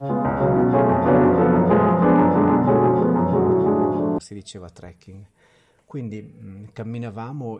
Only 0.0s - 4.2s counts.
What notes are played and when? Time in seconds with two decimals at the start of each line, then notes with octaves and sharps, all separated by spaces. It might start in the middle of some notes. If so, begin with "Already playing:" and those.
Already playing: C#3
0.09 G#3 B3 F4
0.25 C#2
0.40 C#3 F#3
0.56 B2
0.73 A3 C#4 F4 G#4
0.89 F2
1.05 C#3 F#3 B3 D4
1.22 F3
1.38 B3 F4 A4
1.53 F#2
1.69 F3 G#3 B3
1.86 F3
2.02 B3 D4 G#4
2.18 F#2
2.34 D3 G#3 D4
2.50 B2
2.67 G#3 C#4 F#4 A4
2.83 F3
2.98 G#3 B3
3.16 F#2
3.31 D3 G#3 C#4 F#4
3.47 A2
3.64 G#3 D4 F#4
3.79 F3
3.96 A3 D4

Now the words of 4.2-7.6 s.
si diceva trekking. Quindi mm, camminavamo